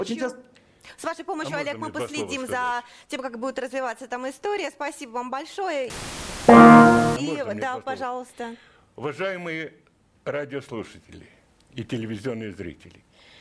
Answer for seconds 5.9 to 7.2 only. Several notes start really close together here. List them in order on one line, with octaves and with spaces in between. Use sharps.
A#3 A#2 D#3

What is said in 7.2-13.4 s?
А и да, пожалуйста. Уважаемые радиослушатели и телевизионные зрители,